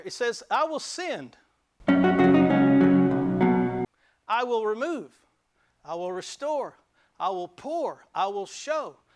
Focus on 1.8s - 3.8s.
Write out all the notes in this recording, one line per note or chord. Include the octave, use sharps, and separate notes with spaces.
F#2 C#4
F#4
C#3 F#4
F#3
D#4
C#2 C#4
C#3 F#3
B1
B2 F#3